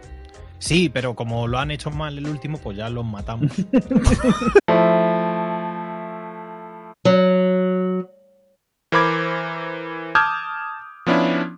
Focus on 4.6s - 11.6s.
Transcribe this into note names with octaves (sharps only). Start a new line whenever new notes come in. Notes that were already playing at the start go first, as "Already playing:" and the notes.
F3 A3 E4
F#3
E3 A#4 C5 B5 D6 G#6
A5 D6 D#6 F6 G6 G#6
F3 B3 C#4 D4 E4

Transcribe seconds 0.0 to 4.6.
Sí, pero como lo han hecho mal el último, pues ya los matamos.